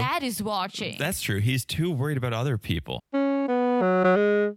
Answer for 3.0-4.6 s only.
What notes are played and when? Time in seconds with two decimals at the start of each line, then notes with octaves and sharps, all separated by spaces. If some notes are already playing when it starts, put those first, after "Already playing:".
3.14 C#4
3.48 B3
3.82 F#3
4.04 F#3
4.16 G#3